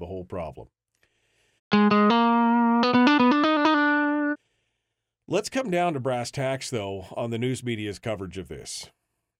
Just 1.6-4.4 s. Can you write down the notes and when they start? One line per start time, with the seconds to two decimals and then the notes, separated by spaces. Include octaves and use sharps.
1.73 G#3
1.91 G#3
2.10 A#3
2.83 B3
2.94 B3
3.07 D4
3.20 B3
3.31 D4
3.43 D#4
3.57 D4
3.65 D#4
3.74 D4